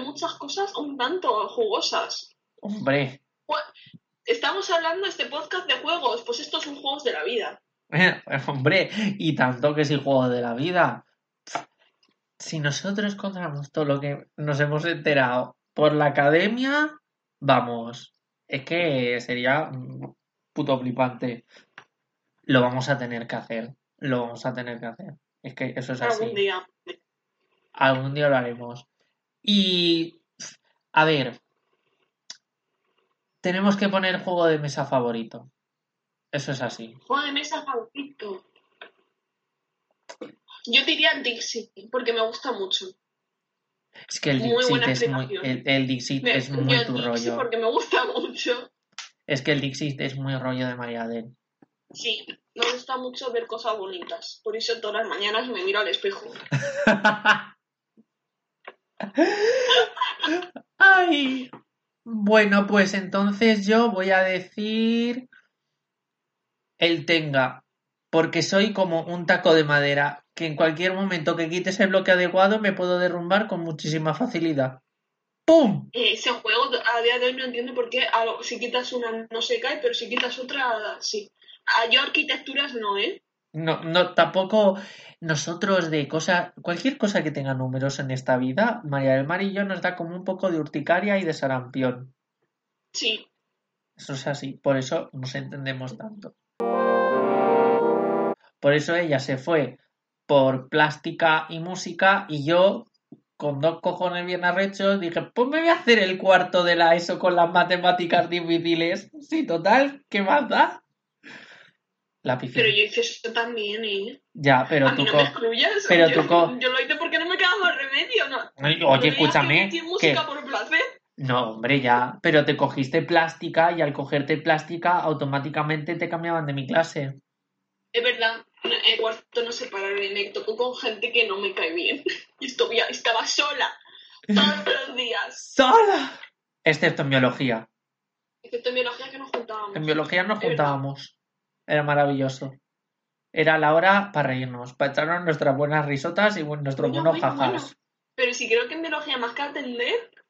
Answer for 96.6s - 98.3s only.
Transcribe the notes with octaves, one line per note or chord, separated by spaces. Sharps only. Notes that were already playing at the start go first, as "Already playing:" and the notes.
Already playing: A#2 G3 A#3
C5
D2 C3 G3 A#3
A#4
E2 E3 G3 A#3